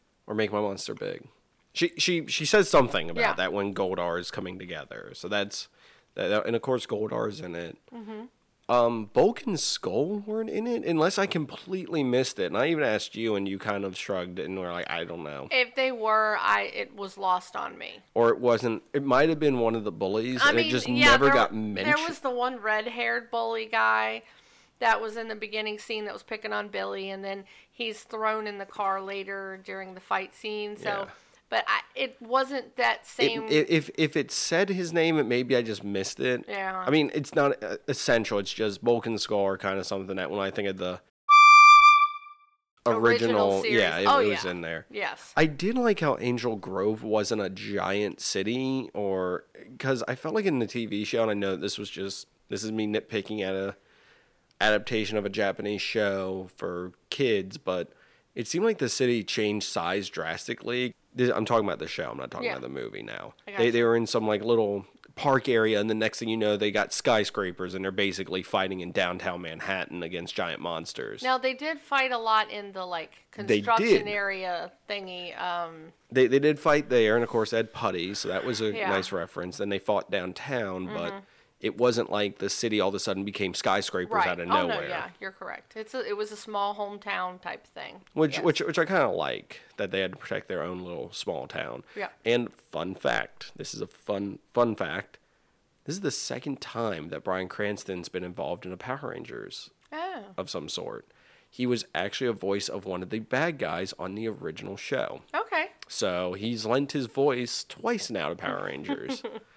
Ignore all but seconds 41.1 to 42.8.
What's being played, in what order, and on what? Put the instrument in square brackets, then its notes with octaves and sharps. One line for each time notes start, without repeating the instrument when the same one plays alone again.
[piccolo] D6